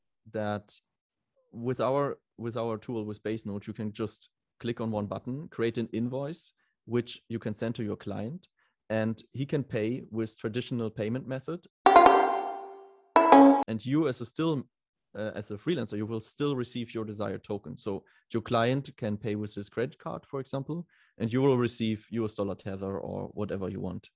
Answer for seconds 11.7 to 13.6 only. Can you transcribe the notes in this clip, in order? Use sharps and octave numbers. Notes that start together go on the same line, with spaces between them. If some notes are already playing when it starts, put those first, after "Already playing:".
G4
F4
G4
E4
C#4